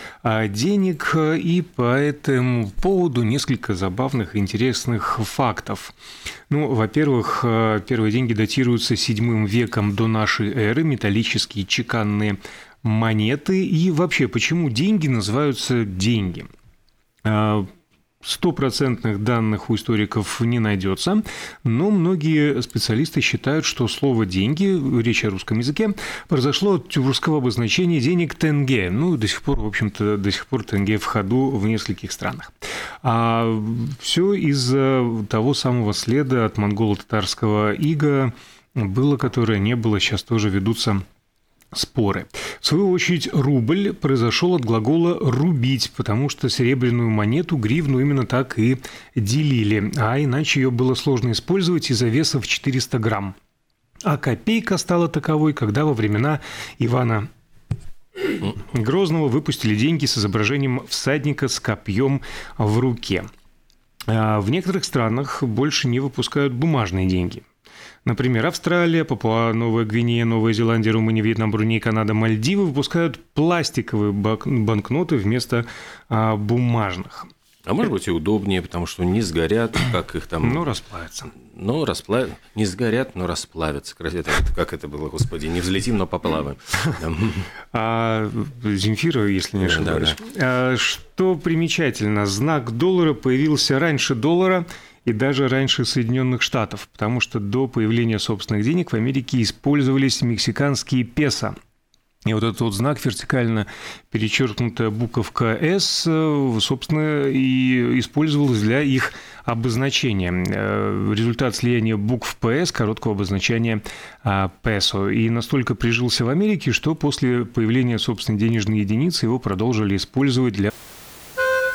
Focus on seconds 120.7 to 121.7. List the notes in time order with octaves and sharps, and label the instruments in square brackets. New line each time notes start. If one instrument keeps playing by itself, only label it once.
[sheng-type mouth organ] C5 [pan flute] F#6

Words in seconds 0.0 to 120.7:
денег, и по этому поводу несколько забавных и интересных фактов. Ну, во-первых, первые деньги датируются седьмым веком до нашей эры, металлические чеканные монеты. И вообще, почему деньги называются деньги? Стопроцентных данных у историков не найдется, но многие специалисты считают, что слово «деньги», речь о русском языке, произошло от тюркского обозначения денег «тенге». Ну, до сих пор, в общем-то, до сих пор «тенге» в ходу в нескольких странах. А все из-за того самого следа от монголо-татарского ига было, которое не было, сейчас тоже ведутся споры. В свою очередь, рубль произошел от глагола «рубить», потому что серебряную монету, гривну именно так и делили, а иначе ее было сложно использовать из-за веса в 400 грамм. А копейка стала таковой, когда во времена Ивана Грозного выпустили деньги с изображением всадника с копьем в руке. А в некоторых странах больше не выпускают бумажные деньги. Например, Австралия, Папуа, Новая Гвинея, Новая Зеландия, Румыния, Вьетнам, Бруней, Канада, Мальдивы выпускают пластиковые банкноты вместо а, бумажных. А может быть и удобнее, потому что не сгорят, как их там... Ну, расплавятся. Ну, расплавят. Не сгорят, но расплавятся. Это, как это было, господи, не взлетим, но поплаваем. А Земфира, если не ошибаюсь. А, что примечательно, знак доллара появился раньше доллара– и даже раньше Соединенных Штатов, потому что до появления собственных денег в Америке использовались мексиканские песо– и вот этот вот знак вертикально перечеркнутая буковка «С», э, собственно, и использовалась для их обозначения. Э, результат слияния букв «ПС», короткого обозначения а, «песо». И настолько прижился в Америке, что после появления собственной денежной единицы его продолжили использовать для